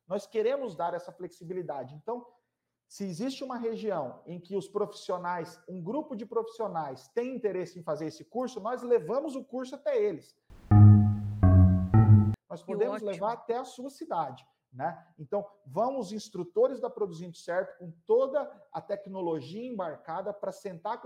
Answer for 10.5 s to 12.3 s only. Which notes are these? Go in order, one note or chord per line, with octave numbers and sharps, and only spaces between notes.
G#2
F#2
A2
G#2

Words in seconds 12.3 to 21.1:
Nós podemos levar até a sua cidade. Né? Então, vão os instrutores da Produzindo Certo com toda a tecnologia embarcada para sentar com